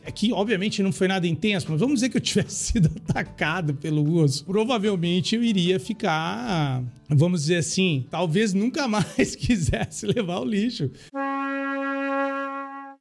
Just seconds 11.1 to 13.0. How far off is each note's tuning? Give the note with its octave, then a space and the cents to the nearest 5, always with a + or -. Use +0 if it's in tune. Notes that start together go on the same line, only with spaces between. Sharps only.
C#4 -15